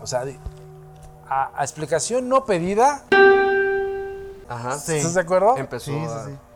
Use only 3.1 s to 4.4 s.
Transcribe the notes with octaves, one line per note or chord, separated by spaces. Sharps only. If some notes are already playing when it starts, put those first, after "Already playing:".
G4